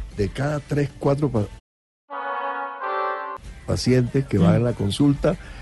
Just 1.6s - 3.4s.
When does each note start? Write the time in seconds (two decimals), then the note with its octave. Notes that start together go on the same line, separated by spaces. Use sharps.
2.11 A#3 B3 C#4
2.81 C#4 D4 G4 A4 C5